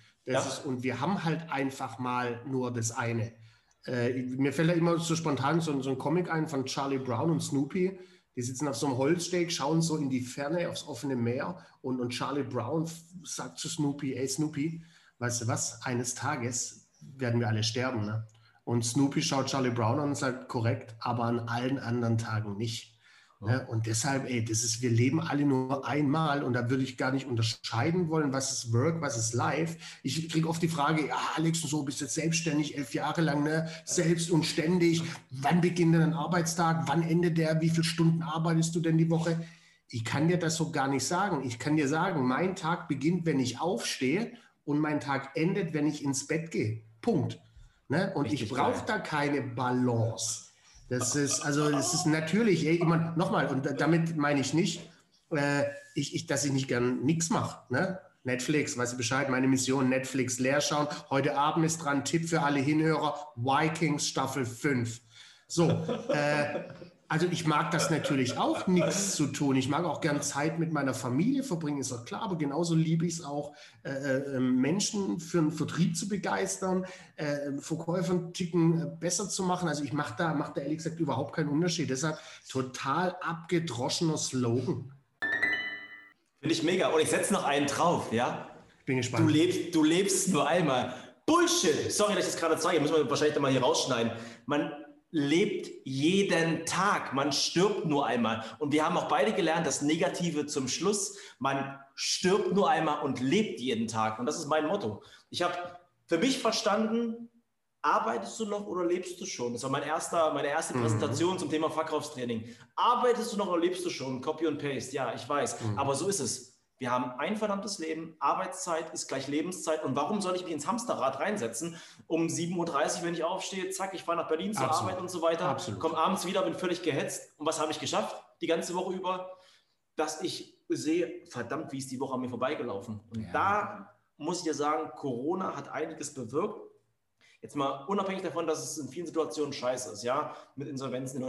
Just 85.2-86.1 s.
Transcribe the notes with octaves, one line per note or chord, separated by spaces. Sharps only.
A6
A#6
B6
F#7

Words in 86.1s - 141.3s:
Finde ich mega. Und ich setze noch einen drauf, ja? Bin Du gespannt. lebst, du lebst nur einmal. Bullshit! Sorry, dass ich das gerade zeige. Müssen wir wahrscheinlich dann mal hier rausschneiden. Man lebt jeden Tag. Man stirbt nur einmal. Und wir haben auch beide gelernt, das Negative zum Schluss. Man stirbt nur einmal und lebt jeden Tag. Und das ist mein Motto. Ich habe für mich verstanden, arbeitest du noch oder lebst du schon? Das war mein erster, meine erste Präsentation zum Thema Verkaufstraining. Arbeitest du noch oder lebst du schon? Copy und Paste. Ja, ich weiß. Aber so ist es. Wir haben ein verdammtes Leben. Arbeitszeit ist gleich Lebenszeit. Und warum soll ich mich ins Hamsterrad reinsetzen? Um 7.30 Uhr, wenn ich aufstehe, zack, ich fahre nach Berlin zur Absolut. Arbeit und so weiter. Absolut. Komme abends wieder, bin völlig gehetzt. Und was habe ich geschafft? Die ganze Woche über, dass ich sehe, verdammt, wie ist die Woche an mir vorbeigelaufen. Und da muss ich dir sagen, Corona hat einiges bewirkt. Jetzt mal unabhängig davon, dass es in vielen Situationen scheiße ist, ja, mit Insolvenzen, die